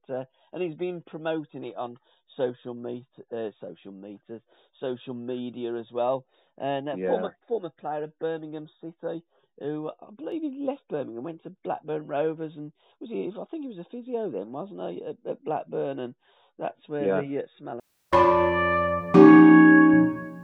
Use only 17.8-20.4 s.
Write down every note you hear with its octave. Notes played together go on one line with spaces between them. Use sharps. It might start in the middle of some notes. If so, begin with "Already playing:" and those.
F2 F4 C#5 D5 G#5 A5 B5
F3 A#3 C#4 D#4 G4 C#5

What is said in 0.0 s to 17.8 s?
uh, and he's been promoting it on social meet, uh, social meters, social media as well. And uh, yeah. former former player of Birmingham City, who I believe he left Birmingham, went to Blackburn Rovers, and was he? I think he was a physio then, wasn't he, at, at Blackburn? And that's where yeah. the uh, smell